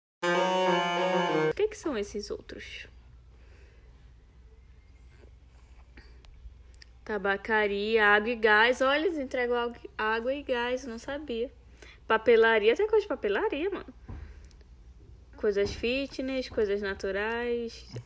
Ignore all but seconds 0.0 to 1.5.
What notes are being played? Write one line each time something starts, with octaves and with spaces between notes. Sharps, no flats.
F3
F#3
F3
F#3
F3
D#3